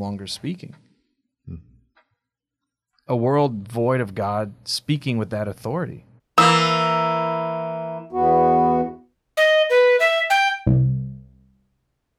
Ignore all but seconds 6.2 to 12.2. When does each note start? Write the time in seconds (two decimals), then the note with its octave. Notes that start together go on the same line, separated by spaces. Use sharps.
6.38 E3 A#3 E6
8.12 E2 B3 F#4
9.37 D#5
9.70 B4
10.00 E5
10.30 G5
10.67 C2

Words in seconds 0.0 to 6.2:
longer speaking? A world void of God speaking with that authority